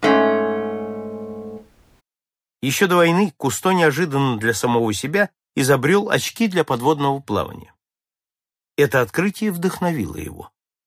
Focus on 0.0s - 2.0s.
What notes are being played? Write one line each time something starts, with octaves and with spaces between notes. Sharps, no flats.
G#2 A3 C#4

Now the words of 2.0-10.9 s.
Еще до войны Кусто неожиданно для самого себя изобрел очки для подводного плавания. Это открытие вдохновило его.